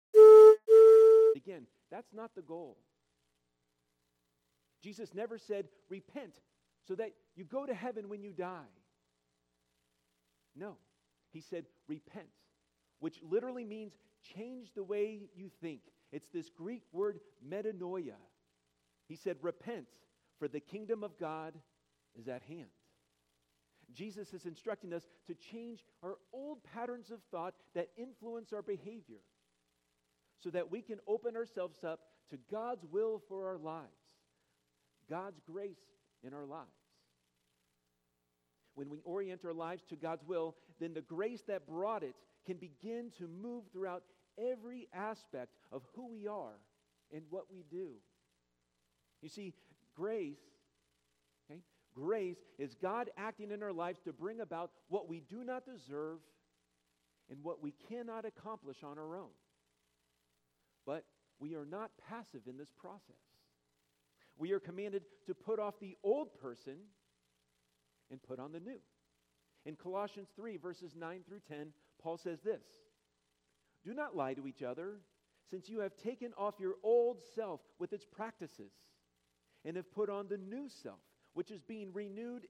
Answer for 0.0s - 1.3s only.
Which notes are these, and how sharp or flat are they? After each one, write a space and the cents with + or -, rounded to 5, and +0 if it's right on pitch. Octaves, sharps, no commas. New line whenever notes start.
A4 -25
A4 +15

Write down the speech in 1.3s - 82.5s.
again, that's not the goal. Jesus never said, repent so that you go to heaven when you die. No, he said, repent, which literally means change the way you think It's this Greek word metanoia. He said, Repent, for the kingdom of God is at hand. Jesus is instructing us to change our old patterns of thought that influence our behavior so that we can open ourselves up to God's will for our lives, God's grace in our lives. When we orient our lives to God's will, then the grace that brought it can begin to move throughout every aspect of who we are and what we do. You see, grace, okay, grace is God acting in our lives to bring about what we do not deserve and what we cannot accomplish on our own. But we are not passive in this process. We are commanded to put off the old person and put on the new. In Colossians 3, verses 9 through 10, Paul says this Do not lie to each other, since you have taken off your old self with its practices, and have put on the new self, which is being renewed